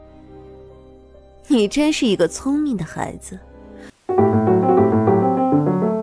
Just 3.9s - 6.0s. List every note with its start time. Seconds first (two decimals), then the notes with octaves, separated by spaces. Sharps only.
4.09 F#4
4.18 A2 G4
4.33 A2
4.47 F#3 F#4
4.63 C4
4.69 F#4
4.77 A2 G4
4.92 A2
5.07 F#3 G4
5.22 C4
5.37 C4
5.52 D3
5.66 F#3
5.82 A3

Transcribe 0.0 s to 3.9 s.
你真是一个聪明的孩子。